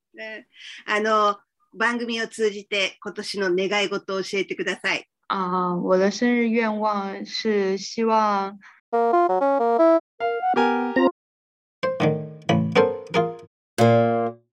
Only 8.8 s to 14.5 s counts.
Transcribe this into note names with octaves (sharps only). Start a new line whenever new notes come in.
A#3
F4
F#3
C#4
A#3
E4
A#4 F5
F#5
B3 G4 A#4 G#5
C4 F4 A#5
C5
A2 D3 D#3
A1 C#3 B5
B3 C#4 A4 A#4 C5
F4 G#4 A#4
A#2 A#3